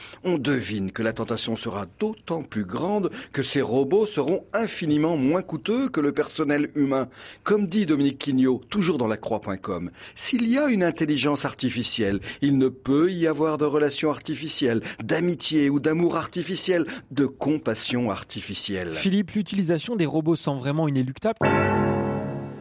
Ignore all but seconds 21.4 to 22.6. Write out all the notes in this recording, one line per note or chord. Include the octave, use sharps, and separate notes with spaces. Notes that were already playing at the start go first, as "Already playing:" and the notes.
G1 C#2 C#4 A5